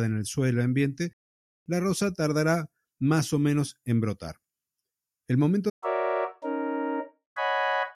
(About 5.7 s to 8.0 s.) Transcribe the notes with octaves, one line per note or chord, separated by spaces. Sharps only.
F#4 A#4 C#5 D5 E5
C#4 D#4 A#4
C#5 D#5 F#5 G#5 B5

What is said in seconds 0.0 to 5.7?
en el suelo ambiente, la rosa tardará más o menos en brotar. El momento